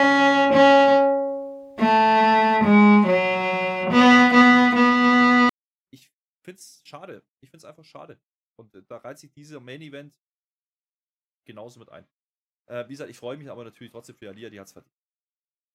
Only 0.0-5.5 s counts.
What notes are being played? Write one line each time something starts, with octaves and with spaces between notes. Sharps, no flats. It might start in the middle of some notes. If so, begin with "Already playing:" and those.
Already playing: C#4
C#4
A3
G#3
F#3
B3
B3
B3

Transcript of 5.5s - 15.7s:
Ich finde es schade. Ich finde es einfach schade. Und äh, da reizt sich dieser Main Event genauso mit ein. Äh, wie gesagt, ich freue mich aber natürlich trotzdem für Alia, die hat es verdient.